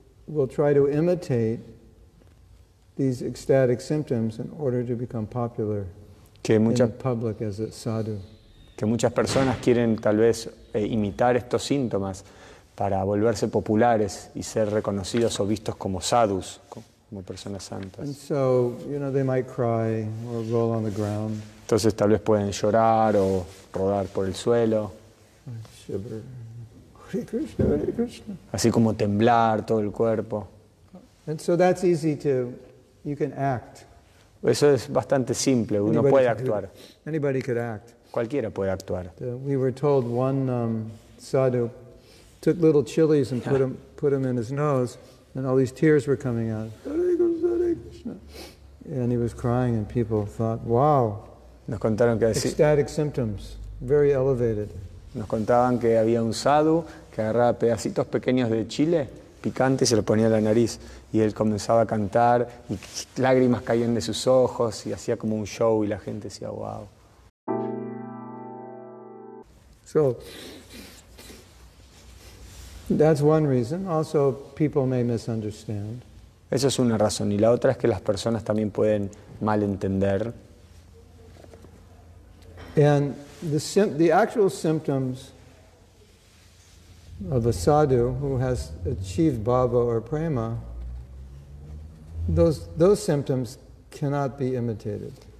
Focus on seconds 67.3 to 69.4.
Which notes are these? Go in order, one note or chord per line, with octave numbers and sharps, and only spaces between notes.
B2 A3 E4 G4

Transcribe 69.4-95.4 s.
So that's one reason. Also, people may misunderstand. Eso es una razón. Y la otra es que las personas también pueden malentender. And the, the actual symptoms of a sadhu who has achieved bhava or prema, those, those symptoms cannot be imitated.